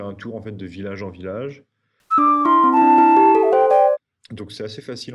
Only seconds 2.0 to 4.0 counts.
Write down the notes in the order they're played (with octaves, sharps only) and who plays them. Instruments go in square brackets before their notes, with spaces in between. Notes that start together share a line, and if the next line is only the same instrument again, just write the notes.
[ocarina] E6
[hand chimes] D4 [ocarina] D6
[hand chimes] E4 [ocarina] C6
[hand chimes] C4
[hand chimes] E4 [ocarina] A5
[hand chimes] D4
E4
G4
A4
[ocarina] E5
[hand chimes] C5 [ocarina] G5
[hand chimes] D5 [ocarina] G5